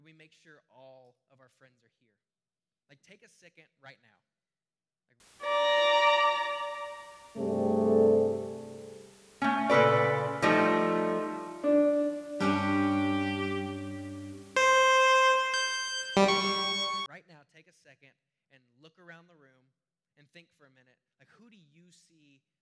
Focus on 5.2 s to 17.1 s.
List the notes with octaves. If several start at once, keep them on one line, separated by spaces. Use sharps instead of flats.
D5 A#5
G2 C3 G3 A3 G#4 A4
A3 C#4
A#2 C#3 A4 B4 D5
F3 G3 A3 D#4
D4
G2 G3 C#4 D4 G4
C5
G6
G3
C#6